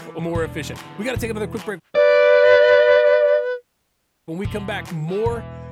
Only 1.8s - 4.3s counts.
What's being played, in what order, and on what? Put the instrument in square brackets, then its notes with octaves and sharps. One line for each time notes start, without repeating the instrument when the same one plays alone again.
[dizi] B4 [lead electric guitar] D5